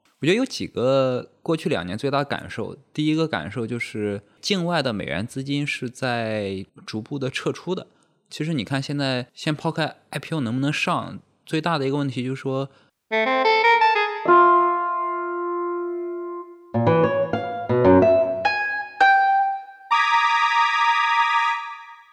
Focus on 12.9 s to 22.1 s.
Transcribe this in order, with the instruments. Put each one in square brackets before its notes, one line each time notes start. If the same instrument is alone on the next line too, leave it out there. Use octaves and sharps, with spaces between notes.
[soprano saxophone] A3
C4
A4
A#4
A5
G#4
[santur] F4 E5
[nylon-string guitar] A#2
E3
C#5
F5
B2
F#2
E5
[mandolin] G#5
G5
[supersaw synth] A#5 D6 D#6 G#6 B6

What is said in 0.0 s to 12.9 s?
我觉得有几个过去两年最大的感受。第一个感受就是境外的美元资金是在逐步的撤出的。其实你看，现在先抛开 IPO 能不能上，最大的一个问题就是说，